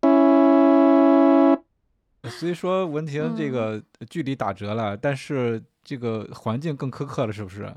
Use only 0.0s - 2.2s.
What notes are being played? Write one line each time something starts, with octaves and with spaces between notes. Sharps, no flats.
C#4 E4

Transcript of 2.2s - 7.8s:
所以说文婷这个距离打折了，但是。这个环境更苛刻了，是不是？